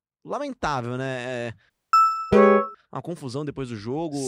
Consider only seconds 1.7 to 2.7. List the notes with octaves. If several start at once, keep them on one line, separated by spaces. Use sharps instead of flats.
E6
G#3 G4 B4 C#5